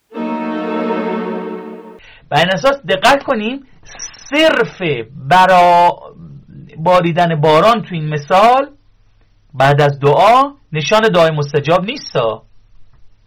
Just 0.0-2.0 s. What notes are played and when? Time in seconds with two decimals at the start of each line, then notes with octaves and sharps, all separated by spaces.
0.12 F#3 A3 A#3 D#4 A4